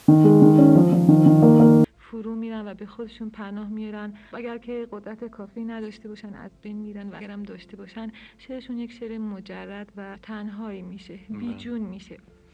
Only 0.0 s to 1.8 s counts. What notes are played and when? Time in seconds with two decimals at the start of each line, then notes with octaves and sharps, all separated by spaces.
0.08 D#3
0.24 G#3
0.42 D#3
0.58 C#4
0.76 F3
0.92 F3
1.08 D#3
1.26 D#3
1.42 A#3
1.60 A#3